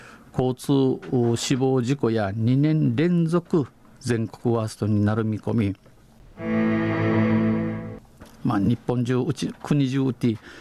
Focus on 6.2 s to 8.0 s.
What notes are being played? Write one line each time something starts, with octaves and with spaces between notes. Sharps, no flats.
G#1 A2 E3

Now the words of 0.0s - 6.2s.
交通 死亡事故や2年連続 全国ワーストになる見込み、